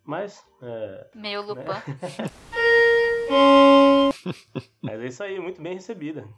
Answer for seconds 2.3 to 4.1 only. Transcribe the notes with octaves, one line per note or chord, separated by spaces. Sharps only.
A#4
C#4 C6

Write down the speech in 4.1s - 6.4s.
mas é isso aí, muito bem recebida.